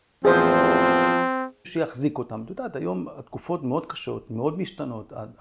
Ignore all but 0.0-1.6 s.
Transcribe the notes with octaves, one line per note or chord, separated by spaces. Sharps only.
A1 E2 F3 C4 G#4 C5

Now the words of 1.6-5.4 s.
שיחזיק אותם. את יודעת, היום התקופות מאוד קשות, מאוד משתנות,